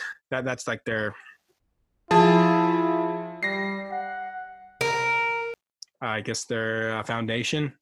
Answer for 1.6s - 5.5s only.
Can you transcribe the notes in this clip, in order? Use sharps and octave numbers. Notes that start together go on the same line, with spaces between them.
F3 E4 G#4 A5
G3 A#6 C7
F#5
A#4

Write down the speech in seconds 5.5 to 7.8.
uh, I guess their uh, foundation.